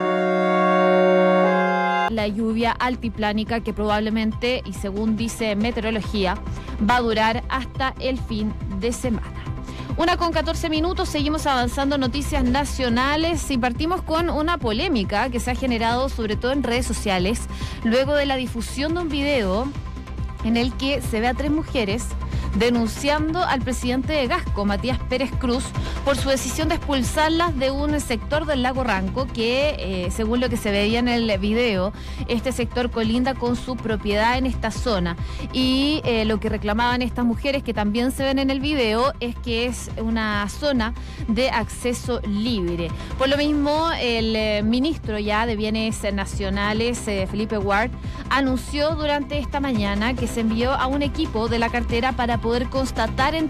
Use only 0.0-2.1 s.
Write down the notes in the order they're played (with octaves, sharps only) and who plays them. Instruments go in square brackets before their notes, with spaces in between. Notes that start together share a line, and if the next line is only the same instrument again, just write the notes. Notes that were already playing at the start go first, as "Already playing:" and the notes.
Already playing: [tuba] F#3 [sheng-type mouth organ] D#4 F#4 C#5 F5
[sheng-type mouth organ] G#4 C5 F5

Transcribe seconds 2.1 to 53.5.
la lluvia altiplánica que probablemente, y según dice meteorología, va a durar hasta el fin de semana. Una con 14 minutos, seguimos avanzando noticias nacionales y partimos con una polémica que se ha generado sobre todo en redes sociales luego de la difusión de un video en el que se ve a tres mujeres denunciando al presidente de Gasco, Matías Pérez Cruz, por su decisión de expulsarlas de un sector del lago Ranco que, eh, según lo que se veía en el video, este sector colinda con su propiedad en esta zona. Y eh, lo que reclamaban estas mujeres, que también se ven en el video, es que es una zona de acceso libre. Por lo mismo, el eh, ministro ya de Bienes Nacionales, Felipe Ward, anunció durante esta mañana que se envió a un equipo de la cartera para poder poder constatar en